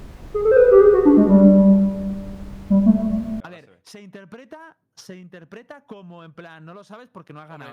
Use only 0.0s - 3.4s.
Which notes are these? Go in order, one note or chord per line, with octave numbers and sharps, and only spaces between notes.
G#4
A4
C5
B4
G4
G#4
F#4
D4
G#3
G3
G3
A3